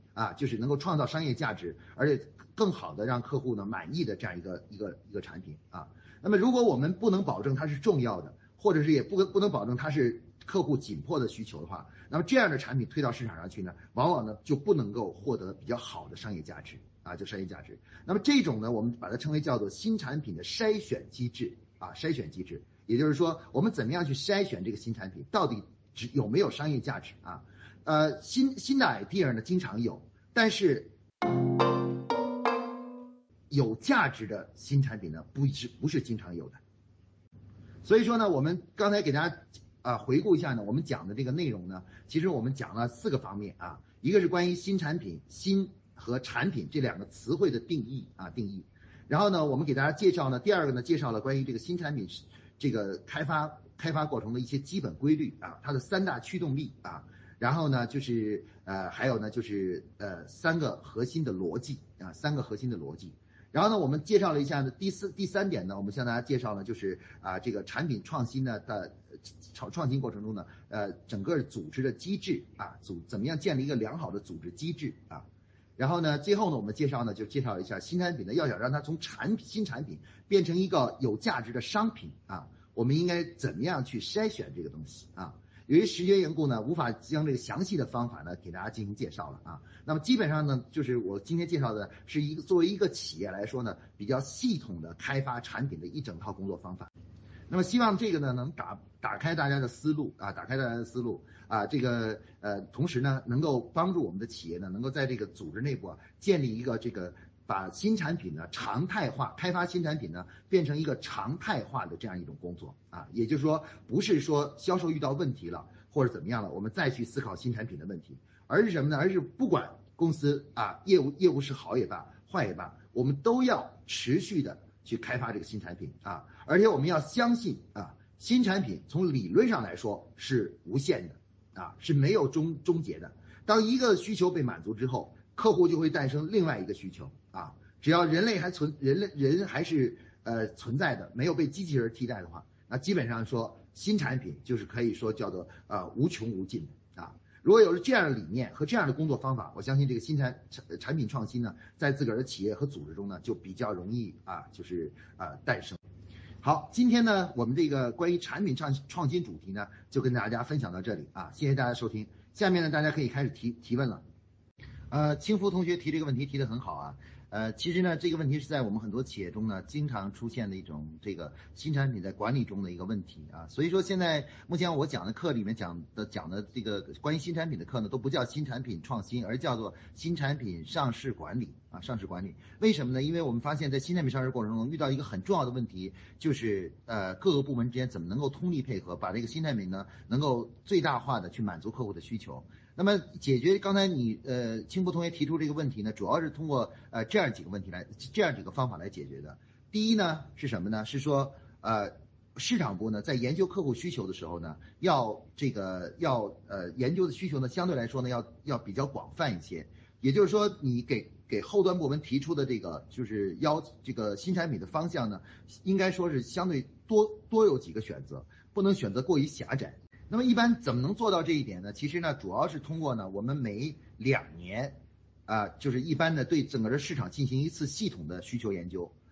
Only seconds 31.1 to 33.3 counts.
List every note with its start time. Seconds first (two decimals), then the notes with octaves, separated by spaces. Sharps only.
31.22 C3 F3 G#3 F4
31.60 A#4 C5 D5
32.10 B3 A#4 C#5 D5
32.45 A#3 C5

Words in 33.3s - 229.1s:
有价值的新产品呢，不是不是经常有的。所以说呢，我们刚才给大家啊回顾一下呢，我们讲的这个内容呢，其实我们讲了四个方面啊，一个是关于新产品、新和产品这两个词汇的定义啊定义，然后呢，我们给大家介绍呢，第二个呢，介绍了关于这个新产品这个开发开发过程的一些基本规律啊，它的三大驱动力啊。然后呢，就是呃，还有呢，就是呃，三个核心的逻辑啊，三个核心的逻辑。然后呢，我们介绍了一下呢，第四、第三点呢，我们向大家介绍了，就是啊，这个产品创新呢的创创新过程中呢，呃，整个组织的机制啊，组怎么样建立一个良好的组织机制啊。然后呢，最后呢，我们介绍呢，就介绍一下新产品呢，要想让它从产品新产品变成一个有价值的商品啊，我们应该怎么样去筛选这个东西啊？由于时间缘故呢，无法将这个详细的方法呢给大家进行介绍了啊。那么基本上呢，就是我今天介绍的是一个作为一个企业来说呢，比较系统的开发产品的一整套工作方法。那么希望这个呢能打打开大家的思路啊，打开大家的思路啊，这个呃，同时呢能够帮助我们的企业呢能够在这个组织内部啊建立一个这个。把新产品呢常态化，开发新产品呢变成一个常态化的这样一种工作啊，也就是说，不是说销售遇到问题了或者怎么样了，我们再去思考新产品的问题，而是什么呢？而是不管公司啊业务业务是好也罢，坏也罢，我们都要持续的去开发这个新产品啊，而且我们要相信啊，新产品从理论上来说是无限的啊，是没有终终结的。当一个需求被满足之后。客户就会诞生另外一个需求啊！只要人类还存，人类人还是呃存在的，没有被机器人替代的话，那基本上说新产品就是可以说叫做呃无穷无尽的啊！如果有了这样的理念和这样的工作方法，我相信这个新产产产品创新呢，在自个儿的企业和组织中呢，就比较容易啊，就是啊诞生。好，今天呢，我们这个关于产品创创新主题呢，就跟大家分享到这里啊！谢谢大家收听，下面呢，大家可以开始提提问了。呃，清福同学提这个问题提得很好啊。呃，其实呢，这个问题是在我们很多企业中呢，经常出现的一种这个新产品在管理中的一个问题啊。所以说，现在目前我讲的课里面讲的讲的这个关于新产品的课呢，都不叫新产品创新，而叫做新产品上市管理啊。上市管理为什么呢？因为我们发现，在新产品上市过程中遇到一个很重要的问题，就是呃各个部门之间怎么能够通力配合，把这个新产品呢能够最大化的去满足客户的需求。那么解决刚才你呃青波同学提出这个问题呢，主要是通过呃这样几个问题来这样几个方法来解决的。第一呢是什么呢？是说呃市场部呢在研究客户需求的时候呢，要这个要呃研究的需求呢相对来说呢要要比较广泛一些。也就是说你给给后端部门提出的这个就是要这个新产品的方向呢，应该说是相对多多有几个选择，不能选择过于狭窄。那么一般怎么能做到这一点呢？其实呢，主要是通过呢，我们每两年，啊，就是一般的对整个的市场进行一次系统的需求研究，